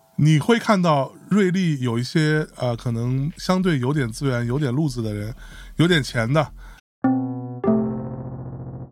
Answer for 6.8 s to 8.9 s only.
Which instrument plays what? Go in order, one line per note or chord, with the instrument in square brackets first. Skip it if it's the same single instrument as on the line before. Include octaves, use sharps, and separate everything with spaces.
[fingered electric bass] B2 [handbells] C4
[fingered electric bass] F1 A#1 C3 [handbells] A3 G4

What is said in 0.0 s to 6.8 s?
你会看到瑞丽有一些呃，可能相对有点资源、有点路子的人，有点钱的，